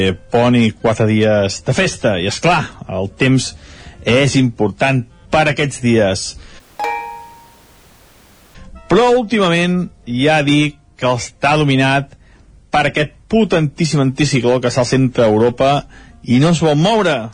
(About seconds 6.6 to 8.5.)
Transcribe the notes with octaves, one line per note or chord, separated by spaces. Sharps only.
A#4 G#5